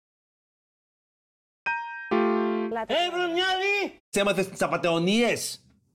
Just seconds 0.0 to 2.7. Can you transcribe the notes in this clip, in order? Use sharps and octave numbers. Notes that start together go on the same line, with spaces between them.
A#5 G6 D#7
A3 F4 G4